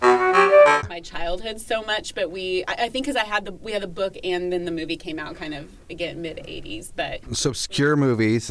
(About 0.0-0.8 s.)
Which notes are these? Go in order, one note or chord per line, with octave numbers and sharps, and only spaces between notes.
B2 F#4
F#4
F#3 G4
D5
D3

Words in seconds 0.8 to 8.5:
from my childhood so much, but we, I, I think, because I had the we had the book and then the movie came out kind of again mid '80s. But So obscure movies.